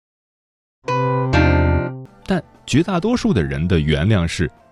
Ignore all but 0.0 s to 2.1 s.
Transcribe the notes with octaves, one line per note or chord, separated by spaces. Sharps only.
C3 B4
E2 F3 D4 D#4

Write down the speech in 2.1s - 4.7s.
但绝大多数的人的原谅是，